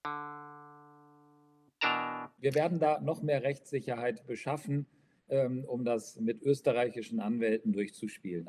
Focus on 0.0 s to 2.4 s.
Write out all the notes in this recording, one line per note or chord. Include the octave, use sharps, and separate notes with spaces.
D3
B2 E3 D4 A#4 A5 A#5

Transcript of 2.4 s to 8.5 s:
Wir werden da noch mehr Rechtssicherheit beschaffen, ähm, um das mit österreichischen Anwälten durchzuspielen.